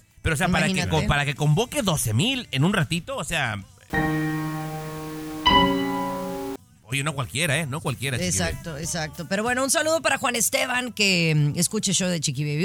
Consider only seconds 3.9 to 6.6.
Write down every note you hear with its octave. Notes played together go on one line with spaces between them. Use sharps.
D#3 E3 G5 A#6
C3 D#3 F#3 C#4 B5